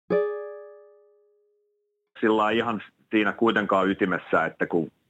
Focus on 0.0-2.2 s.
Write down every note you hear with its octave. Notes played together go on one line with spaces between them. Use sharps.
G#4 D5